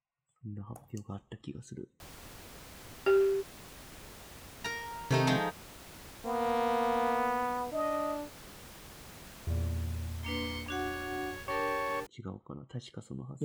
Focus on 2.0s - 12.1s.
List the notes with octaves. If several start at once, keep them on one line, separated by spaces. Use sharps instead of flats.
G4
A#4 A#5
C3 D#3 A3 D#4
F3 G#3 D#4
A#3 B3
D4 D#5
E2 A#2
A#3 D4 B4 C6 C#7
D4 F#4 C#5 F#5
D4 G4 A#4 C#5 A5